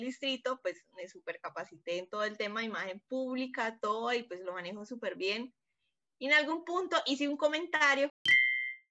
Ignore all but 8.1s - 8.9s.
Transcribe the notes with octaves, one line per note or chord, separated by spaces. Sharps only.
B6 C7 G7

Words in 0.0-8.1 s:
distrito, pues me supercapacité en todo el tema de imagen pública, todo, y pues lo manejo súper bien. Y en algún punto hice un comentario